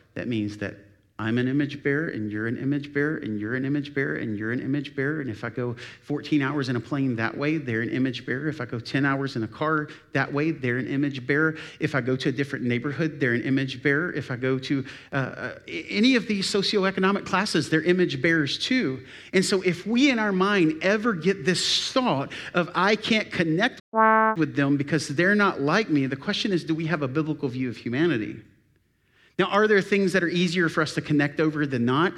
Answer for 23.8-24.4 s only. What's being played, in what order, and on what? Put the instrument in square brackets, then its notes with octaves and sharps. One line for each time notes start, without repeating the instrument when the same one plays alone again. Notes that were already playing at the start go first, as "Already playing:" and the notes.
[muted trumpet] A3